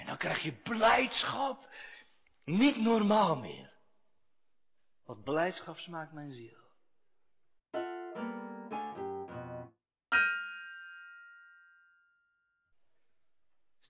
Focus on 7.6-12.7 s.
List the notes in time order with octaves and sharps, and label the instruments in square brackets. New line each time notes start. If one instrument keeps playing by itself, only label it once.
[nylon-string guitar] F4 A4 E5 F#5
G3 A#3 B3 A4
D2 D3 A4 F5 G#5
F#2 G4
F2 B2
[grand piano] F6 G6 A#6 D#7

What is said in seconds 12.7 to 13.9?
Dat is